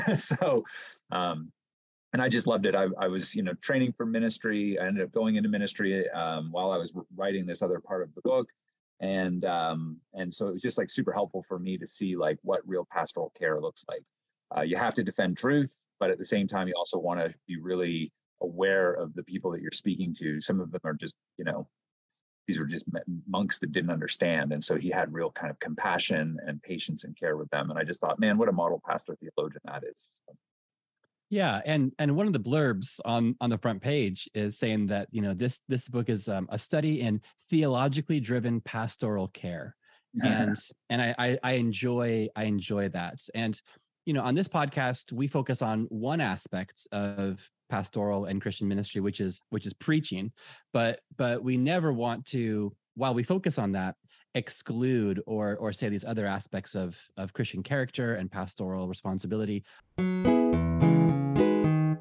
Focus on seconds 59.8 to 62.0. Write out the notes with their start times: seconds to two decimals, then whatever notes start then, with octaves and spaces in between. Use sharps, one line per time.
59.98 F#3
60.25 B3 E4 G#4
60.53 E2
60.80 C#3 E3 G#3
61.09 C#3
61.36 G#3 D#4 F#4 B4
61.64 D#3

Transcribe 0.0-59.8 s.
so, um, and I just loved it. I, I, was, you know, training for ministry. I ended up going into ministry um, while I was writing this other part of the book, and um, and so it was just like super helpful for me to see like what real pastoral care looks like. Uh, you have to defend truth, but at the same time, you also want to be really aware of the people that you're speaking to. Some of them are just, you know, these were just monks that didn't understand, and so he had real kind of compassion and patience and care with them. And I just thought, man, what a model pastor theologian that is. Yeah, and and one of the blurbs on on the front page is saying that you know this this book is um, a study in theologically driven pastoral care, and and I, I I enjoy I enjoy that. And you know on this podcast we focus on one aspect of pastoral and Christian ministry, which is which is preaching, but but we never want to while we focus on that exclude or or say these other aspects of of christian character and pastoral responsibility